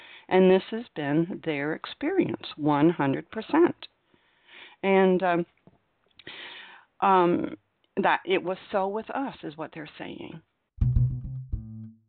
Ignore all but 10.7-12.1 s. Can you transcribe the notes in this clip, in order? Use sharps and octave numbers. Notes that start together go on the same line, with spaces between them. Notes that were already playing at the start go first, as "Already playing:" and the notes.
B2
B2
B2
C3
A2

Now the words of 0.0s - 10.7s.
and this has been their experience 100%. And um, um, that it was so with us, is what they're saying.